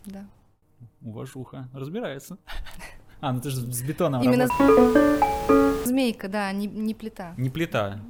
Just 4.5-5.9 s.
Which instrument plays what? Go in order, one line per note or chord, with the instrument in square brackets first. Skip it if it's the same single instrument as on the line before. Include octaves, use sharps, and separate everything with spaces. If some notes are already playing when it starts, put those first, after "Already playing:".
Already playing: [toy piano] B5
[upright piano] C#4
[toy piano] A4
[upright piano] B3
[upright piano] D4 [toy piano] C#5
[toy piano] G#5
[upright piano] C#4 [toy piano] A4